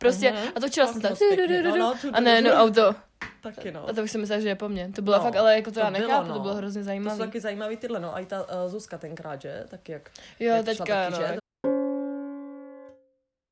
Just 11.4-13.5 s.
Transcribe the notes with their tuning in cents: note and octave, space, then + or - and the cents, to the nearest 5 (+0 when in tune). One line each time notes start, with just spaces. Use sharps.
C#4 +30 C5 +0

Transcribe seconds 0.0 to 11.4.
Prostě, Mhm. a točila jsem Tak. No, no, A ne, no auto. Taky no. A to už jsem myslela, že je po mně. To bylo No, fakt, ale jako to, to já bylo, nechápu, no. to bylo hrozně To jsou zajímavé. taky zajímavý tyhle, no a i ta uh, Zuzka tenkrát, že? Taky jak, Jo, jak teďka, šla taky, no, že?